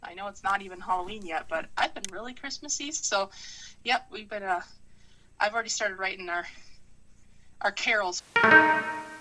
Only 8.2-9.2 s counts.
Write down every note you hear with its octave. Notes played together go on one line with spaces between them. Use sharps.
A#4
A3
D#4